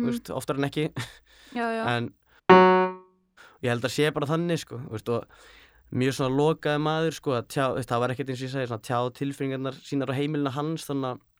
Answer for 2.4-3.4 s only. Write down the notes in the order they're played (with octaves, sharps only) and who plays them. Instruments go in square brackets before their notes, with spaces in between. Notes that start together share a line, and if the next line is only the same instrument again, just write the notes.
[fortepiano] F#3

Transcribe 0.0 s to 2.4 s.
þú veist, oftar en ekki já, já, en